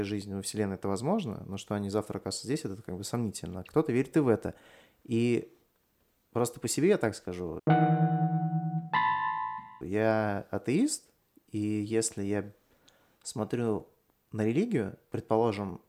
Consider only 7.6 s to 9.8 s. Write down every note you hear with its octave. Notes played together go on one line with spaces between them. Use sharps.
D#3 E3 F#5
A5 B5 C6 A6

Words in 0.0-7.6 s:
жизнь во Вселенной, это возможно, но что они завтра окажутся здесь, это как бы сомнительно. Кто-то верит и в это. И просто по себе я так скажу,